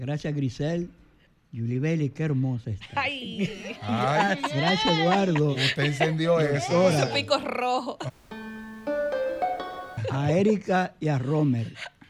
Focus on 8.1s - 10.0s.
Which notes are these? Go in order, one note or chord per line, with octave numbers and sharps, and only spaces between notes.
A3
D4
C5
E4
F#5
F#4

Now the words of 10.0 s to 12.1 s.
A Erika y a Romer.